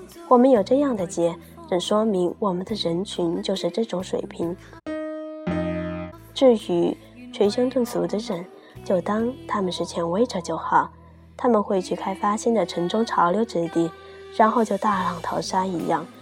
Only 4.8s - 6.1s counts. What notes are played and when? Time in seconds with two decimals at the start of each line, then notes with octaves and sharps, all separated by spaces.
4.86 D#4
5.47 F2 D#4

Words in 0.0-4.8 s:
我们有这样的街，正说明我们的人群就是这种水平。